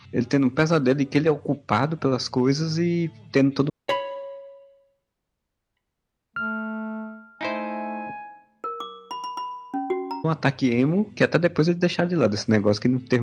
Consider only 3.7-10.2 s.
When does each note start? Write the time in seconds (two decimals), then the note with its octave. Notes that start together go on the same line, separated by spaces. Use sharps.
3.89 C#5 B5
6.36 A3 F6
7.41 A3 D#4 E4 C5 G#5
8.64 A#4
8.80 D6
9.11 B5
9.24 B5
9.37 B5
9.74 C#4
9.90 F#4
10.11 A#5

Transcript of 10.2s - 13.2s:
um ataque emo, que até depois ele deixar de lado esse negócio que não teve